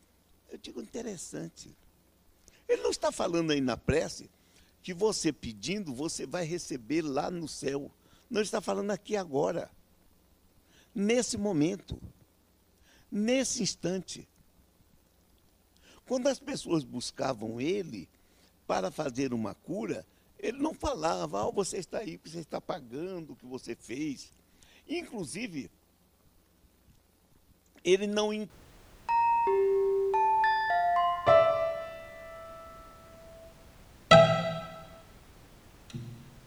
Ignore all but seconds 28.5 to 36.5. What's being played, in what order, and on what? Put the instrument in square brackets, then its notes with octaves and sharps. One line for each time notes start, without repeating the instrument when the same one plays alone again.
[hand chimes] A#5
G4
A5
A6
F5
C6
[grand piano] D5 E5
[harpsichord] E5 G5